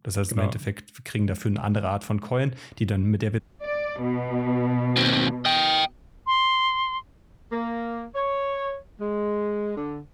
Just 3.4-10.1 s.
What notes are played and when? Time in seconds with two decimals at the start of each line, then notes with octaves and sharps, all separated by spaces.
3.63 D5
4.00 B2
4.97 D#2 C4
5.45 D#5 G5
6.27 C6
7.52 A#3
8.14 C#5
9.00 G#3
9.76 D3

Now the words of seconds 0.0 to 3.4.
Das heißt, genau. im Endeffekt wir kriegen dafür eine andere Art von Coin, die dann, mit der wir